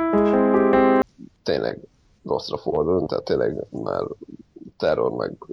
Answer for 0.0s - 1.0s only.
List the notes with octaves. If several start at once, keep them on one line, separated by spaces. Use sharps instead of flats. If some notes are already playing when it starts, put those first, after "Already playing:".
Already playing: E4
G#3
C4
G4
C4